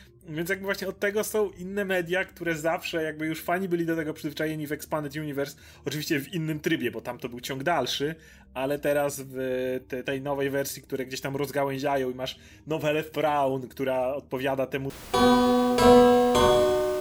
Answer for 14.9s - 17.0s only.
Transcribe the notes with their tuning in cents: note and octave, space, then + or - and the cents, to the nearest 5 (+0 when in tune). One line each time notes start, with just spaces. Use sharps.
B3 +0 F#4 +45
B3 -10 C#5 -45 E5 +0
D#4 -45 F#4 +5 C6 +0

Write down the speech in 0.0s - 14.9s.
Więc jakby właśnie od tego są inne media, które zawsze jakby już fani byli do tego przyzwyczajeni w Expanded Universe, oczywiście w innym trybie, bo tam to był ciąg dalszy, ale teraz w te, tej nowej wersji, które gdzieś tam rozgałęziają i masz nowelę Fraun, która odpowiada temu